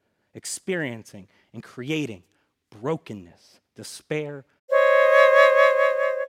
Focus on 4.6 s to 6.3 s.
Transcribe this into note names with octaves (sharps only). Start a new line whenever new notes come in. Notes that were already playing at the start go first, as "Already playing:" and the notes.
C5 C#5 D#5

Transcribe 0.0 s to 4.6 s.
experiencing and creating brokenness, despair,